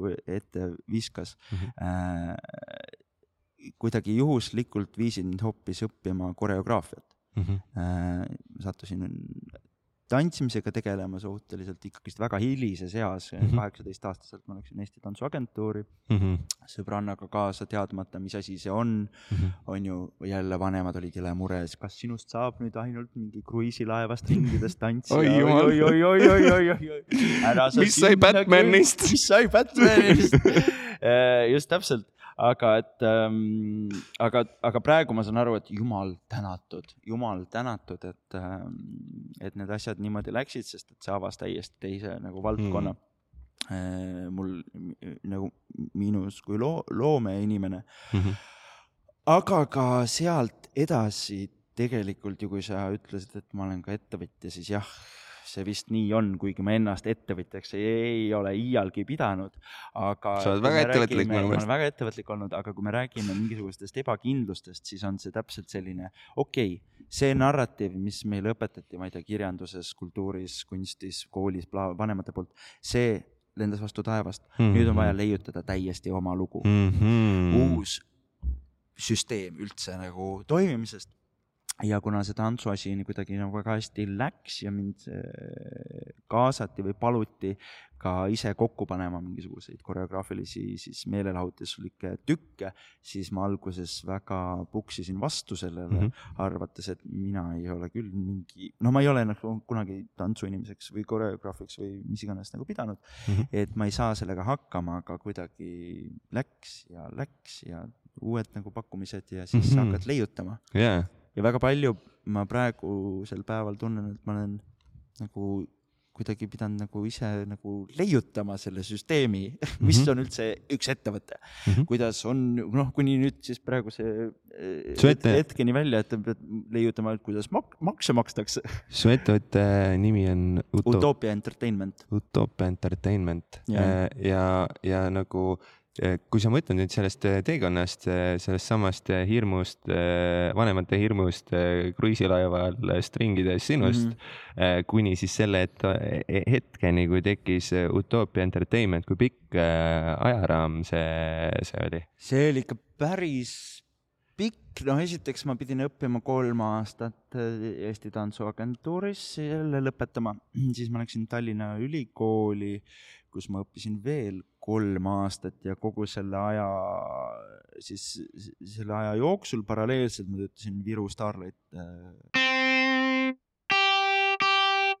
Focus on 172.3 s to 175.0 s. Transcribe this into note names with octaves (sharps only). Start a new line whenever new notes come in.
C4
G4
G4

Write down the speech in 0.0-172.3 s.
ette viskas mm, -hmm. äh, kuidagi juhuslikult viisid mind hoopis õppima koreograafiat mm. -hmm. Äh, sattusin tantsimisega tegelema suhteliselt ikkagist väga hilises eas mm, kaheksateist -hmm. aastaselt ma läksin Eesti Tantsuagentuuri mm -hmm. sõbrannaga kaasa, teadmata, mis asi see on mm. -hmm. on ju, jälle vanemad olid jõle mures, kas sinust saab nüüd ainult mingi kruiisilaevast ringides tantsija oi oi, oi, oi, oi, oi, oi, oi. mis sai Batmanist? mis sai Batmanist just täpselt aga et ähm,, aga, aga praegu ma saan aru, et jumal tänatud, jumal tänatud, et ähm,, et need asjad niimoodi läksid, sest et see avas täiesti teise nagu valdkonna mm mul nagu miinus kui loo, loomeinimene mm. -hmm. aga ka sealt edasi tegelikult ju, kui sa ütlesid, et ma olen ka ettevõtja, siis jah, see vist nii on, kuigi ma ennast ettevõtjaks ei, ei ole iialgi pidanud, aga. sa oled väga ettevõtlik minu meelest. ma olen väga ettevõtlik olnud, aga kui me räägime mingisugustest ebakindlustest, siis on see täpselt selline, okei okay,, see narratiiv, mis meile õpetati, ma ei tea, kirjanduses, kultuuris, kunstis, koolis, vanemate poolt, see lendas vastu taevast mm. -hmm. nüüd on vaja leiutada täiesti oma lugu mm. -hmm. uus süsteem üldse nagu toimimisest ja kuna see tantsuasi kuidagi nagu väga hästi läks ja mind äh, kaasati või paluti ka ise kokku panema mingisuguseid koreograafilisi siis meelelahutuslikke tükke, siis ma alguses väga puksisin vastu sellele mm, -hmm. arvates, et mina ei ole küll mingi, no ma ei ole nagu kunagi tantsuinimeseks või koreograafiks või mis iganes nagu pidanud mm. -hmm. et ma ei saa sellega hakkama, aga kuidagi läks ja läks ja uued nagu pakkumised ja siis mm -hmm. hakkad leiutama yeah ja väga palju ma praegusel päeval tunnen, et ma olen nagu kuidagi pidanud nagu ise nagu leiutama selle süsteemi, mis mm -hmm. on üldse üks ettevõte mm. -hmm. kuidas on, noh, kuni nüüd siis praeguse ette... hetkeni välja, et pead leiutama, et kuidas mak makse makstakse. su ettevõtte nimi on Utop... Utopia Entertainment. Utopia Entertainment ja, ja, ja nagu kui sa mõtled nüüd sellest äh, teekonnast, äh, sellest samast hirmust, vanemate hirmust kruiisilaeval stringides sinust mm, -hmm. kuni siis selle et, hetkeni, kui tekkis Utopia Entertainment, kui pikk ajaraam see, see oli? see oli ikka päris pikk, noh, esiteks ma pidin õppima kolm aastat Eesti Tantsuagentuuris, jälle lõpetama, siis ma läksin Tallinna Ülikooli, kus ma õppisin veel kolm aastat ja kogu selle aja, siis selle aja jooksul paralleelselt ma töötasin Viru Starlight äh,